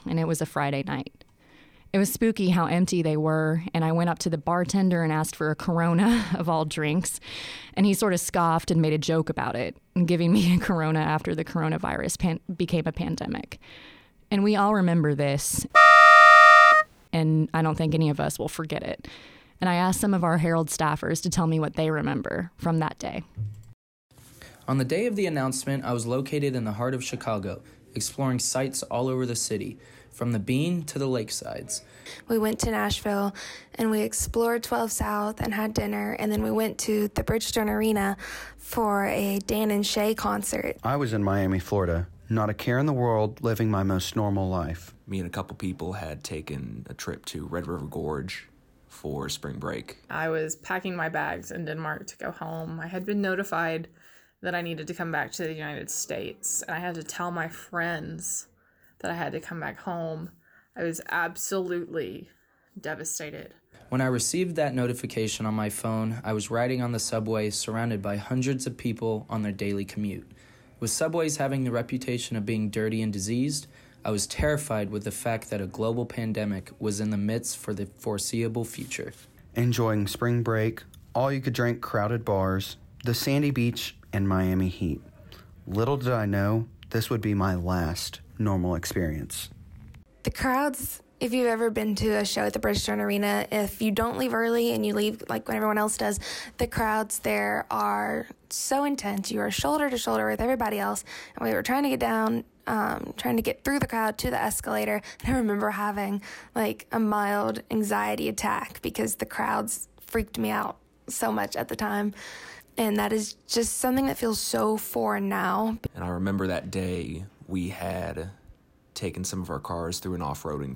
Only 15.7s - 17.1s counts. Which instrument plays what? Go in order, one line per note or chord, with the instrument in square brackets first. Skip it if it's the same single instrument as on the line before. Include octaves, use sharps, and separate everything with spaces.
[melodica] D#5 [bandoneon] F5 D6 E6